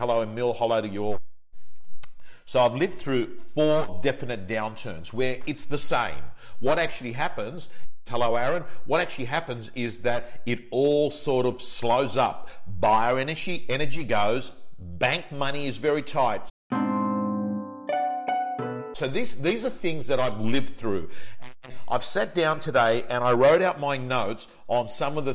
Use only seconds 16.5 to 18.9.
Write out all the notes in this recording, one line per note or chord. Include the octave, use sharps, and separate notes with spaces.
G#2 B2 C4 D4
D5 F#5
F#5
B2 A4 B4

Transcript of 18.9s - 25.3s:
So these, these are things that I've lived through. And I've sat down today and I wrote out my notes on some of the